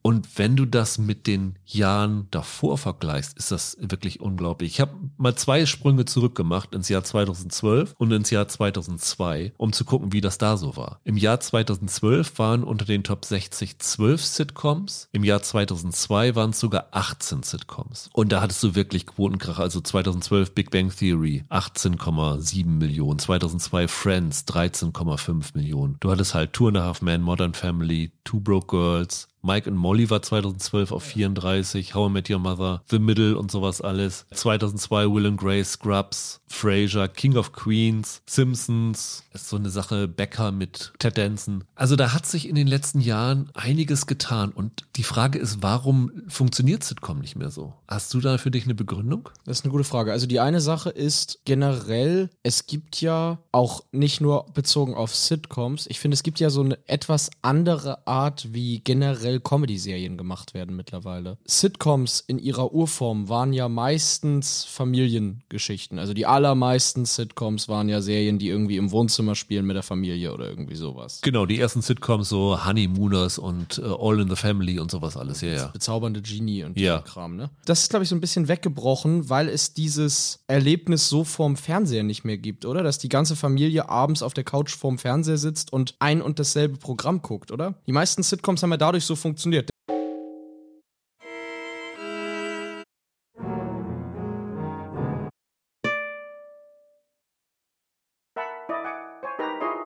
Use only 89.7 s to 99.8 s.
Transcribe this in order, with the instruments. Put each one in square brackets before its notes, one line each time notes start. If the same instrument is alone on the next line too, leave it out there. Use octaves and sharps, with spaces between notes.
[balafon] D#4 A4 C5 C#5 F#5 G5
[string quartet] E4 A#4 C6
G#3 E4 G#4 F6 G6
[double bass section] D#2 A#2 E3 F#3 A3 A#3
F2 B2
A#2 F#3 G#3
F#2 D#3
F1 D2 B2 D3 G#3
[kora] D5
[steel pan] A#4 E5 F#5 A5 B5
E4 D5 D#5
F#5 G#5 D6
C5 C#5 G#5
D#4 G4 A#4 B4 A#5
E4 F4 G#4 C#5 D#5 C6